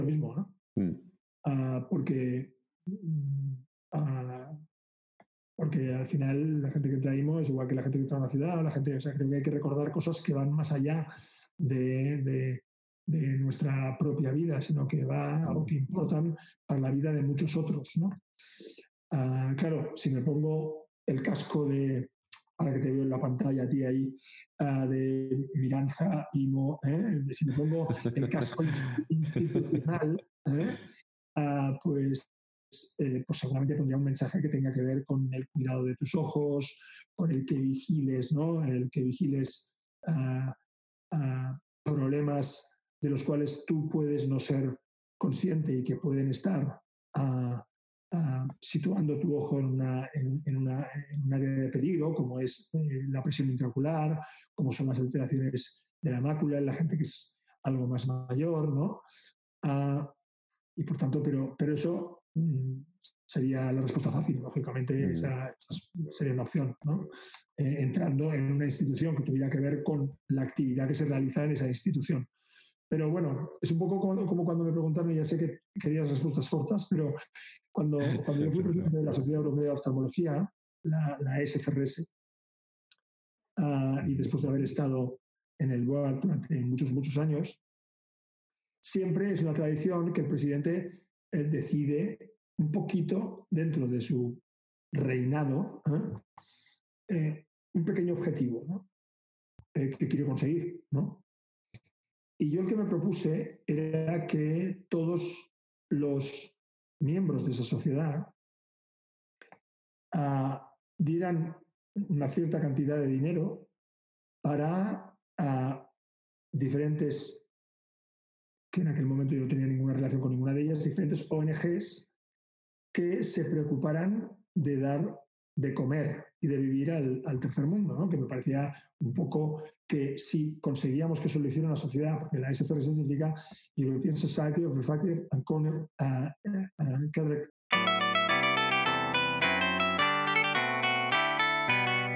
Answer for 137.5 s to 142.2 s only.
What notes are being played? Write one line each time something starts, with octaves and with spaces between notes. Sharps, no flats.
A2 F#3 B3 D5
E5
D5
E5
C3 G3 B3 E4 D5
D5
A4
G4
E2 C3 E3 G3 A4
B4
F#2 F#3 C4 E4 B4
C5
E5
D3 G3 D4 D5
G4
A4
G4
B2 A3 C4 F#4
F#4
D3 A3 E4 G4
A4
B2 G3 B3 B4
F#4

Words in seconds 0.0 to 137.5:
lo mismo, ¿no? Mm. Ah, porque, mm, ah, porque al final la gente que traemos es igual que la gente que entra en la ciudad, la gente, o sea, creo que hay que recordar cosas que van más allá de, de nuestra propia vida, sino que va a lo que importan para la vida de muchos otros. ¿no? Claro, si me pongo el casco de, ahora que te veo en la pantalla a ti ahí, ah, de Miranza Imo, ¿eh? si me pongo el casco institucional, ¿eh? ah, pues, eh, pues seguramente pondría un mensaje que tenga que ver con el cuidado de tus ojos, con el que vigiles, ¿no? El que vigiles problemas de los cuales tú puedes no ser consciente y que pueden estar situando tu ojo en, una, en, una, en, un área de peligro, como es eh, la presión intraocular, como son las alteraciones de la mácula en la gente que es algo más mayor, ¿no? Ah, y por tanto, pero, pero eso mm, sería la respuesta fácil, lógicamente, mm. esa, sería una opción, ¿no? Eh, entrando en una institución que tuviera que ver con la actividad que se realiza en esa institución. Pero bueno, es un poco como, cuando me preguntaron, y ya sé que querías respuestas cortas, pero cuando, cuando yo fui presidente de la Sociedad Europea de Oftalmología, la, la SCRS, ah, y después de haber estado en el BOAD durante muchos, muchos años, siempre es una tradición que el presidente eh, decide un poquito dentro de su reinado ¿eh? Eh, un pequeño objetivo ¿no? que quiere conseguir. ¿no? Y yo el que me propuse era que todos los miembros de esa sociedad ah, dieran una cierta cantidad de dinero para ah, diferentes, que en aquel momento yo no tenía ninguna relación con ninguna de ellas, diferentes ONGs que se preocuparan de dar de comer y de vivir al, tercer mundo, que me parecía un poco que si conseguíamos que eso lo hiciera una sociedad, porque la SCRS significa European Society of Refractive and Corneal uh, uh,